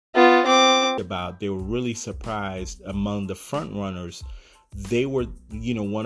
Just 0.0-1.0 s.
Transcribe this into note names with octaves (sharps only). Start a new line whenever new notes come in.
B3 F4
C4 D6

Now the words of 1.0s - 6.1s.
about, they were really surprised among the front runners. They were, you know, one